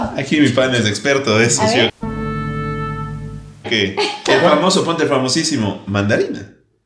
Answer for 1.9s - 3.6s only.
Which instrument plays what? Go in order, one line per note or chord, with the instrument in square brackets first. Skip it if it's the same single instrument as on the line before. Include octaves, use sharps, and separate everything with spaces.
[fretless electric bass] G#1 A3 [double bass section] D3 [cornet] A4